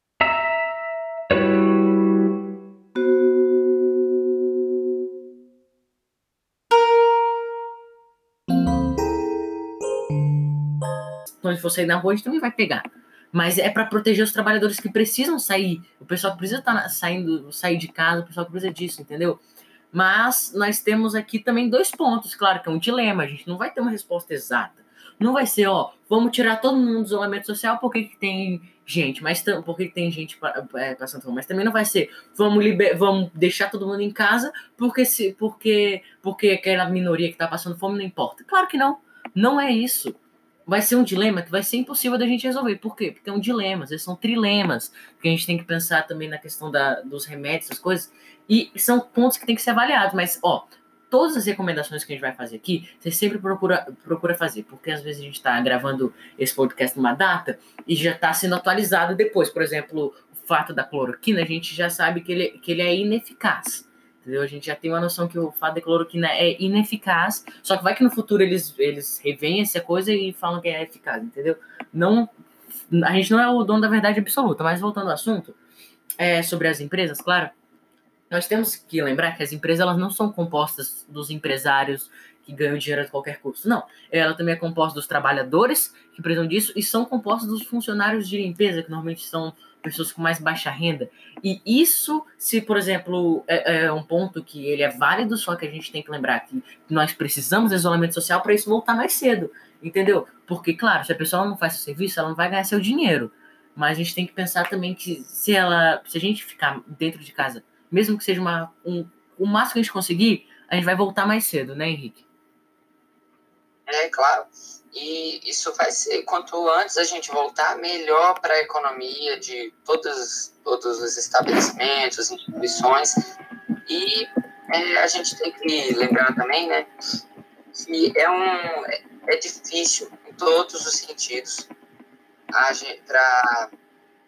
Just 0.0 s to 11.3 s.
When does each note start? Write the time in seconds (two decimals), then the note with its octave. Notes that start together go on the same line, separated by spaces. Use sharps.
0.21 E5 A#5 E6
1.31 G3 E4 F#4 B4 C#5
2.95 B3 F#4 C5
6.71 A#4
8.48 F3 A#3 C4 F5
8.66 D2 C4 C5 B5
8.98 E4 G#4 A4 G5 A#5
9.81 G#4 A#4 C5
10.10 D3
10.82 C5 D#5 A5 G#6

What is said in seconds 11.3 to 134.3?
quando for sair na rua, a gente também vai pegar. Mas é para proteger os trabalhadores que precisam sair, o pessoal precisa estar tá saindo, sair de casa, o pessoal precisa disso, entendeu? Mas nós temos aqui também dois pontos, claro que é um dilema, a gente não vai ter uma resposta exata. Não vai ser, ó, vamos tirar todo mundo do isolamento social porque que tem gente, mas porque tem gente é, passando fome, mas também não vai ser, vamos liber, vamos deixar todo mundo em casa porque se porque porque aquela minoria que está passando fome não importa. Claro que não. Não é isso. Vai ser um dilema que vai ser impossível da gente resolver. Por quê? Porque é um dilema, eles são trilemas, que a gente tem que pensar também na questão da, dos remédios, essas coisas, e são pontos que tem que ser avaliados, mas ó, todas as recomendações que a gente vai fazer aqui, você sempre procura, procura fazer, porque às vezes a gente está gravando esse podcast numa data e já está sendo atualizado depois. Por exemplo, o fato da cloroquina, a gente já sabe que ele, que ele é ineficaz. Entendeu? A gente já tem uma noção que o fato da cloroquina é ineficaz, só que vai que no futuro eles, eles revêem essa coisa e falam que é eficaz, entendeu? Não, a gente não é o dono da verdade absoluta, mas voltando ao assunto, é, sobre as empresas, claro, nós temos que lembrar que as empresas elas não são compostas dos empresários que ganham dinheiro a qualquer custo. Não, ela também é composta dos trabalhadores que precisam disso e são compostas dos funcionários de limpeza, que normalmente são pessoas com mais baixa renda. E isso, se, por exemplo, é, é, um ponto que ele é válido, só que a gente tem que lembrar que nós precisamos de isolamento social para isso voltar mais cedo, entendeu? Porque, claro, se a pessoa não faz o serviço, ela não vai ganhar seu dinheiro. Mas a gente tem que pensar também que se ela, se a gente ficar dentro de casa mesmo que seja uma, um, o máximo que a gente conseguir, a gente vai voltar mais cedo, né, Henrique? É, claro. E isso vai ser, quanto antes a gente voltar, melhor para a economia de todos, todos os estabelecimentos, instituições. E é, a gente tem que lembrar também, né, que é, um, é, difícil em todos os sentidos para